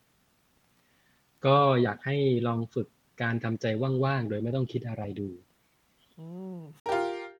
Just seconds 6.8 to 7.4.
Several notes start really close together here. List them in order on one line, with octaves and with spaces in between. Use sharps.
A#4 G4 F4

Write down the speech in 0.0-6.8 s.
ก็อยากให้ลองฝึกการทำใจว่างๆโดยไม่ต้องคิดอะไรดูๆอืม